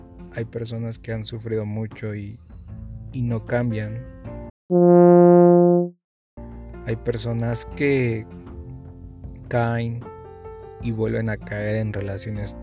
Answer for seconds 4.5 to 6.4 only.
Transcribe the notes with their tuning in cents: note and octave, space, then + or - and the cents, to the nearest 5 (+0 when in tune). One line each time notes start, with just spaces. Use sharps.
F3 +5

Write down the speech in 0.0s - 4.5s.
Hay personas que han sufrido mucho y, y no cambian.